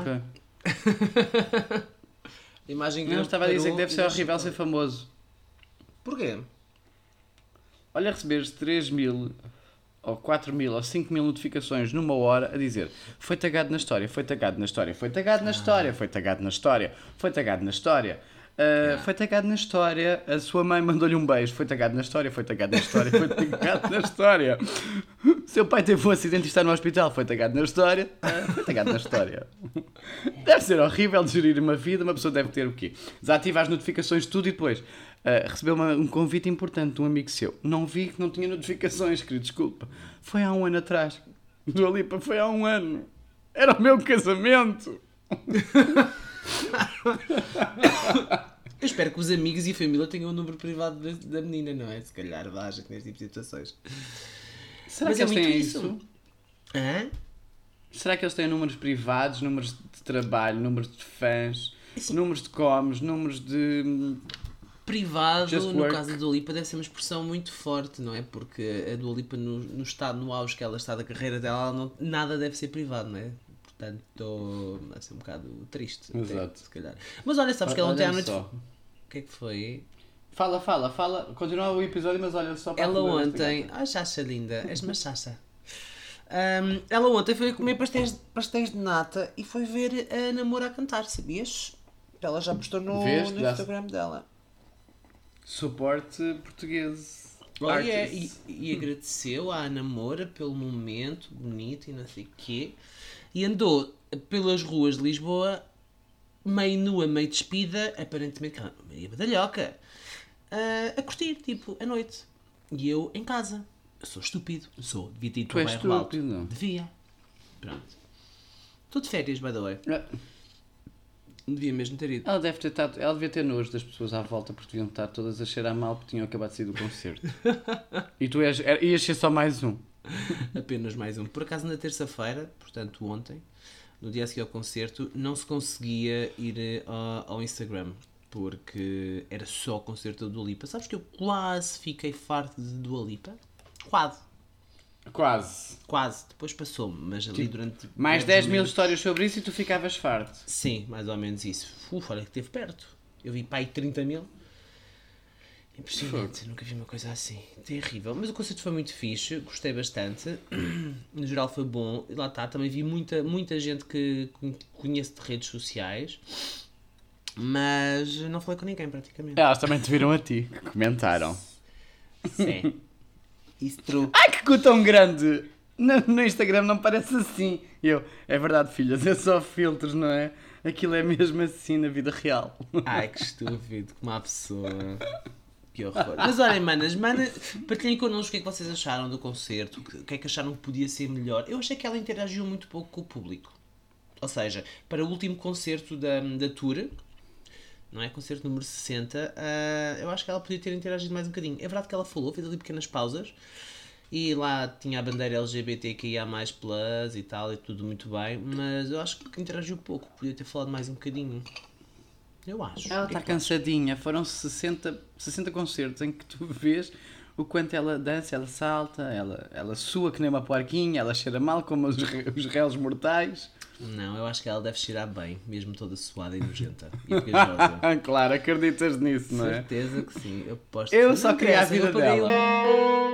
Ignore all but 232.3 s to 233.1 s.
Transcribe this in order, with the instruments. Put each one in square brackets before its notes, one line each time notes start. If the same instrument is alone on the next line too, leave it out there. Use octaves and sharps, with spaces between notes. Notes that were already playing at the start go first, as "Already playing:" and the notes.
Already playing: [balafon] G#3 [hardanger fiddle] A#3
[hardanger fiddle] B3 [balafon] A#4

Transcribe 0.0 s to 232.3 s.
Ok. A imagem que Não, estava a dizer que deve ser horrível ser famoso. Porquê? Olha, receberes 3 mil, ou 4 mil, ou 5 mil notificações numa hora a dizer foi tagado na história, foi tagado na história, foi tagado na história, foi tagado na história, foi tagado na história. ah, Foi tagado na história, a sua mãe mandou-lhe um beijo. Foi tagado na história, foi tagado na história, foi tagado na história. Seu pai teve um acidente e está no hospital. Foi tagado na história, foi tagado na história. Deve ser horrível gerir uma vida. Uma pessoa deve ter o quê? Desativa as notificações, tudo e depois ah, recebeu uma- um convite importante de um amigo seu. Não vi que não tinha notificações, querido, desculpa. Foi há um ano atrás. Do Alipa foi há um ano. Era o meu casamento. Eu espero que os amigos e a família tenham o número privado da, menina, não é? Se calhar dá gente neste tipo de situações. Será Mas que é eles muito têm isso. isso? Hã? Será que eles têm números privados, números de trabalho, números de fãs, Isso- números de comes, números de. Privado, Just no work. caso da Dua Lipa, deve ser uma expressão muito forte, não é? Porque a Dua Lipa, no, no estado, no auge que ela está da carreira dela, ela não- nada deve ser privado, não é? Portanto, vai ser um bocado triste. até, Exato. se calhar. Mas olha, sabes que ela ontem à noite. O que é que foi? Fala, fala, fala. Continua o episódio, mas olha só para Ela a ontem. Ai, Chacha linda, és uma Chacha. Ahm, ela ontem foi comer pastéis, pastéis de nata e foi ver a Namora a cantar, sabias? Ela já postou no, no Instagram dela. Suporte português. Olha, e, Artist. e agradeceu à Namora pelo momento bonito e não sei o quê. E andou pelas ruas de Lisboa, meio nua, meio despida, aparentemente a Maria Badalhoca, ah, a curtir, tipo, à noite. E eu em casa. Eu sou estúpido. Sou. Devia ter ido para o bairro alto. Devia. Pronto. Estou de férias, by the way. Ah, Devia mesmo ter ido. Ela deve ter estado, ela devia ter nojo das pessoas à volta porque deviam estar todas a cheirar mal porque tinham acabado de sair do concerto. e tu ias, ias ser só mais um. Apenas mais um. Por acaso, na terça-feira, portanto ontem, no dia a seguir ao concerto, não se conseguia ir eh, ao, ao Instagram. Porque era só o concerto da Dua Lipa. Sabes que eu quase fiquei farto de Dua Lipa? Quase. Quase. Quase. Depois passou-me. Mas ali durante... Tipo, Mais breves 10 mil histórias sobre isso e tu ficavas farto. Sim, mais ou menos isso. Uf, olha que esteve perto. Eu vi pai 30 mil. Impressionante, nunca vi uma coisa assim. Terrível. Mas o concerto foi muito fixe, gostei bastante. No geral foi bom. E lá está, também vi muita, muita gente que con- conheço de redes sociais. Mas não falei com ninguém praticamente. Elas também te viram a ti, comentaram. Sim. Isso true. Ai que cu tão grande! No, no Instagram não parece assim. Eu, é verdade, filhas, é só filtros, não é? Aquilo é mesmo assim na vida real. Ai que estúpido, como uma pessoa. Que horror. Mas olhem, manas, mana, partilhem connosco o que é que vocês acharam do concerto, o que o que é que acharam que podia ser melhor. Eu achei que ela interagiu muito pouco com o público. Ou seja, para o último concerto da, da tour, não é? Concerto número 60, ah, eu acho que ela podia ter interagido mais um bocadinho. É verdade que ela falou, fez ali pequenas pausas. E lá tinha a bandeira LGBTQIA+, plus e tal, e tudo muito bem, mas eu acho que interagiu pouco, podia ter falado mais um bocadinho. Eu acho. Ela é está tu achas? cansadinha. Foram 60, 60 concertos em que tu vês o quanto ela dança, ela salta, ela, ela sua que nem uma porquinha, ela cheira mal como os, os réus mortais. Não, eu acho que ela deve cheirar bem, mesmo toda suada e nojenta e pegajosa. claro, acreditas nisso, não é? Certeza que sim, eu aposto. Eu Mas só queria a vida Eu paguei dela.